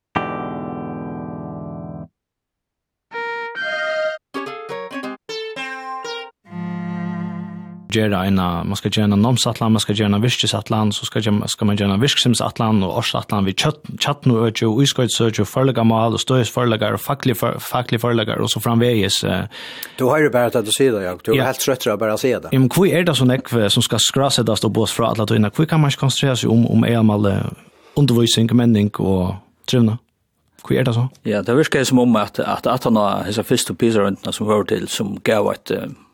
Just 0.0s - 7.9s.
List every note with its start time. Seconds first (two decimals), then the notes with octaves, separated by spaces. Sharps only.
0.16 E2 G#2 B2 D3 G4
3.12 A#4
3.56 D#5 F5 F6 G6
4.34 C#4 G4 A#4 C#5
4.46 G#4 A4 F5
4.69 F#3 A#4 C#5
4.91 C4 C#4 C#5
5.03 G#3 C4 G4
5.29 A4
5.56 C4
6.04 A#4
6.47 G#2 F3